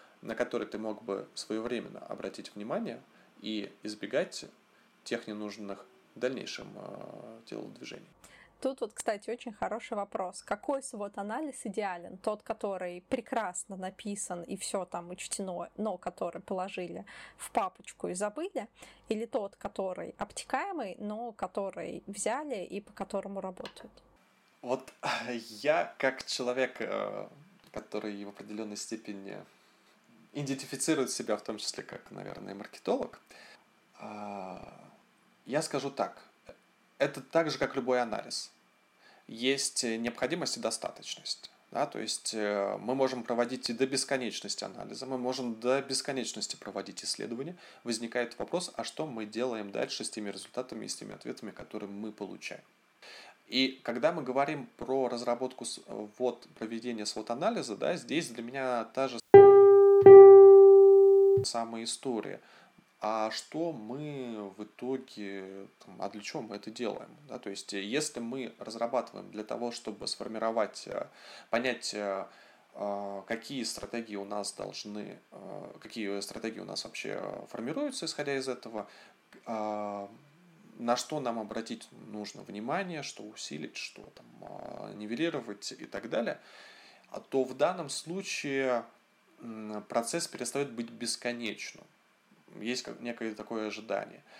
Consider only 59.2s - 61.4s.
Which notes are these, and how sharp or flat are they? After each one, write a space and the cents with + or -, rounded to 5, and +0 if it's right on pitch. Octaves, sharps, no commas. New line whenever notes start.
G4 +25
G4 +0